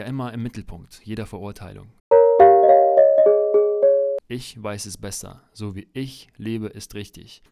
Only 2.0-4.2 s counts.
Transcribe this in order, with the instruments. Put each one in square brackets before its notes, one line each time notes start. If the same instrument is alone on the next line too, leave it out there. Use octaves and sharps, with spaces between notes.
[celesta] A#4 C#5 A#5
G4 F5
D#5
C#5 F5
C#5 D#5
D#5
G#4
G#4
C#5